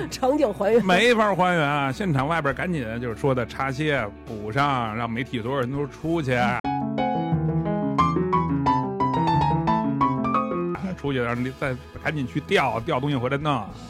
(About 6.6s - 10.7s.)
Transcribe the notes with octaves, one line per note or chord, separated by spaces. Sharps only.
C#3 F#5 G#5
A3
C4 F#5 G#5
E3
D#2
E3
G#3
C#3
E2 C6 D6
F#3
E2 B5 C#6
C#3
C3 A5 B5
G3
C3 B5
E3 A#5
A5
D2
G#5 A#5
E3
A3 A5 B5
C#3
C3 B5 C#6
A3
D6
C4 C#6 D#6
F3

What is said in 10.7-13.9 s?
出去让你再赶紧去调调东西回来弄，